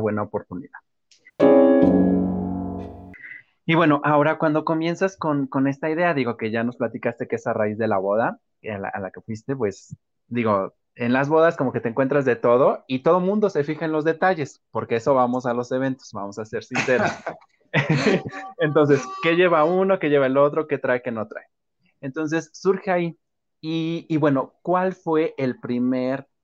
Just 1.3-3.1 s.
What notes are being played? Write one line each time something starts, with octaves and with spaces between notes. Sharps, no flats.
C4 C#4 E4 G#4 C#5 D5
F#1 C#2